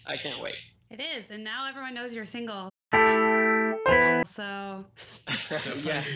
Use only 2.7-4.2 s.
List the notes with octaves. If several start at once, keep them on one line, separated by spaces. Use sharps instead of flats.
A3 E4 G4 A4
C5
E3 B3 E4 B4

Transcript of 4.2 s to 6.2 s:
So yeah.